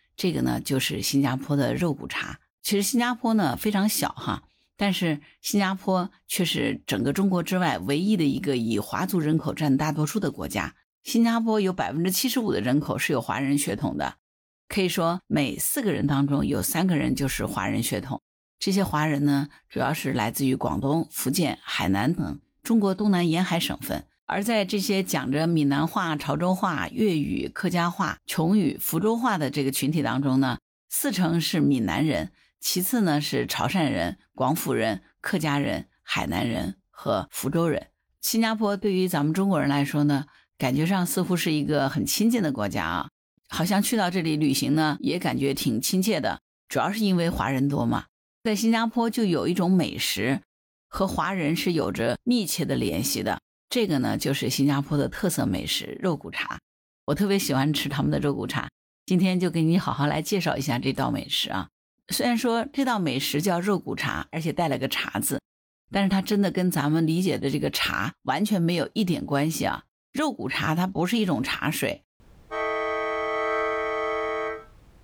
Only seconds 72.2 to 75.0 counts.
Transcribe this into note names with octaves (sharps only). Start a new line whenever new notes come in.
E4 A4 D#5 G5 C#6